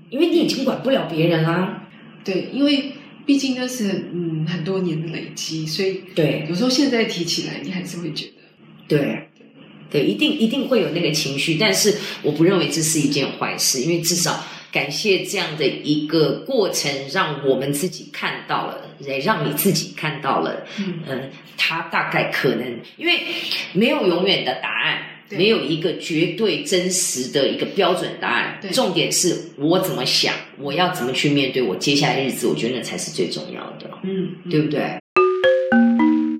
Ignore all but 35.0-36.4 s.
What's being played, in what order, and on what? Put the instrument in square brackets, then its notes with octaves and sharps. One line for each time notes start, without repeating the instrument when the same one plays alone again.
[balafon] F#4
C5
A#3
D#4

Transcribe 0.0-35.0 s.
因为你已经管不了别人啦。对，因为毕竟那是嗯很多年的累积，所以对有时候现在提起来，你还是会觉得，对。对，一定一定会有那个情绪，但是我不认为这是一件坏事，因为至少感谢这样的一个过程，让我们自己看到了，也让你自己看到了，嗯。嗯，他大概可能，因为没有永远的答案，对。没有一个绝对真实的一个标准答案。重点是我怎么想，我要怎么去面对我接下来的日子，我觉得那才是最重要的，嗯，对不对？